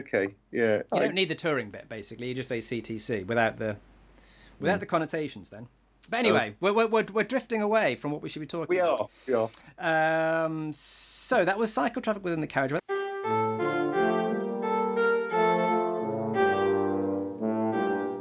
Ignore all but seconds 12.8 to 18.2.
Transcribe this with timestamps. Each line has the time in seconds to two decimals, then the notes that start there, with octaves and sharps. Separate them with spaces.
12.89 G4
13.24 A2 A4
13.59 D3 F3 F4
13.93 F3 A3 G4
14.27 G3 A#3
14.63 A4
14.97 A#4
15.31 F3 A3 A4
15.66 F3 A3
16.00 A2 C#3
16.35 G2 A#2 G4
17.39 A2
17.73 G2 A#2 G4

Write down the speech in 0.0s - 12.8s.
Okay, yeah. You don't need the touring bit. Basically, you just say CTC without the without mm. the connotations then. But anyway, uh, we're, we're, we're drifting away from what we should be talking we about. We are, we are. Um, so that was cycle traffic within the carriageway.